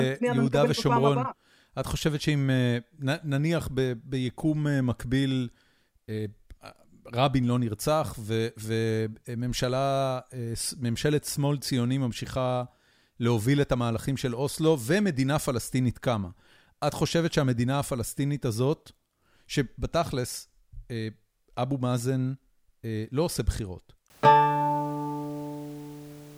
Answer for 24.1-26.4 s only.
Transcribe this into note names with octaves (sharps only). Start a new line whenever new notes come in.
D3 D4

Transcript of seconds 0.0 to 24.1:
ביהודה ושומרון, את חושבת שאם נניח ביקום מקביל, רבין לא נרצח, וממשלת שמאל ציוני ממשיכה להוביל את המהלכים של אוסלו, ומדינה פלסטינית קמה. את חושבת שהמדינה הפלסטינית הזאת, שבתכלס, אבו מאזן לא עושה בחירות,